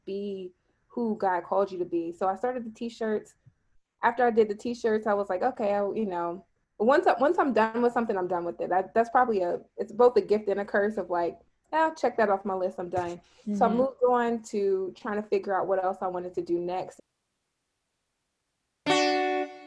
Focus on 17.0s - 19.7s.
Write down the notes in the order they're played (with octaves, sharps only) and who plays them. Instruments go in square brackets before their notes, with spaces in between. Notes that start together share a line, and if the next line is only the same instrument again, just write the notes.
[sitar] D4 F#4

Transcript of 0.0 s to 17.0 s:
be who God called you to be. So I started the t-shirts. After I did the t-shirts, I was like, okay, I, you know, once I, once I'm done with something, I'm done with it. That, that's probably a it's both a gift and a curse of like I'll check that off my list. I'm done. Mm-hmm. So I mm-hmm. moved on to trying to figure out what else I wanted to do next.